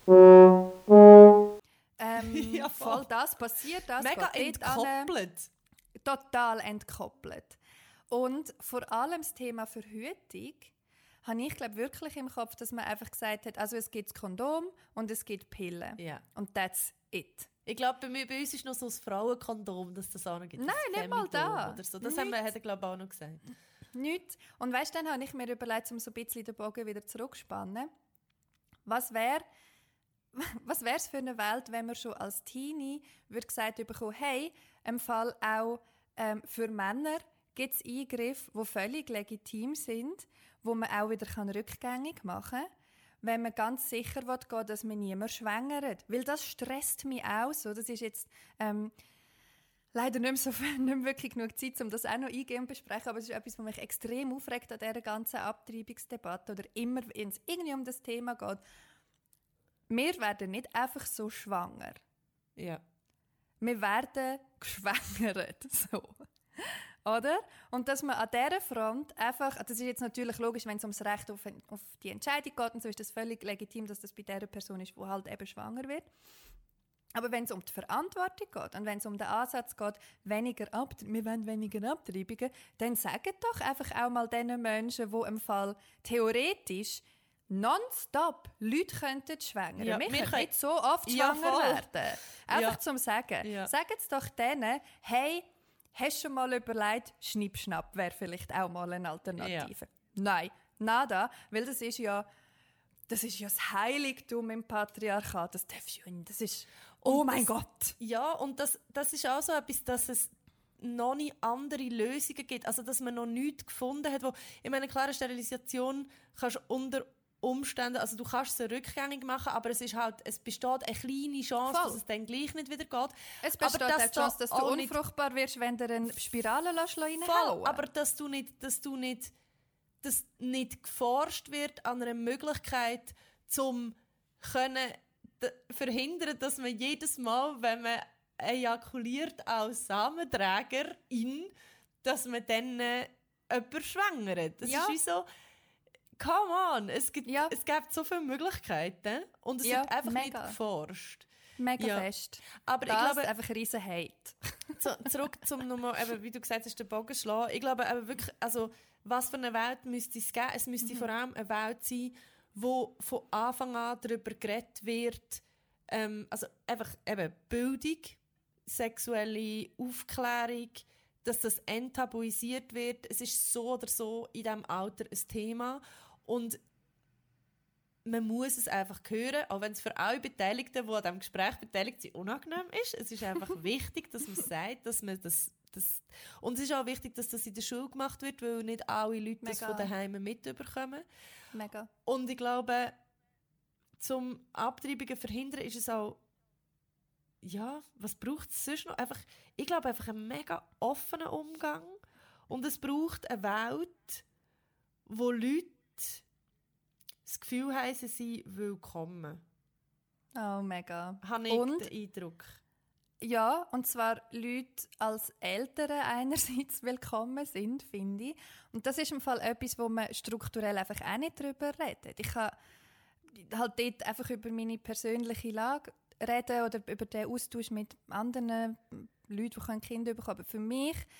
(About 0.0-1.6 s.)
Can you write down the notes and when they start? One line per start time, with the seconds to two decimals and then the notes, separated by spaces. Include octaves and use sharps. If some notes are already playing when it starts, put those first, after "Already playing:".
0.08 F#3
0.90 G#3